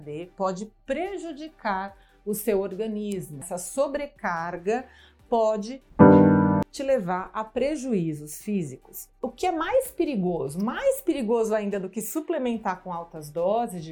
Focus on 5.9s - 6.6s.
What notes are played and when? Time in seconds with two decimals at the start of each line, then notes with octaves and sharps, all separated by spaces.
5.99 G2 D#3 G3 B3 D4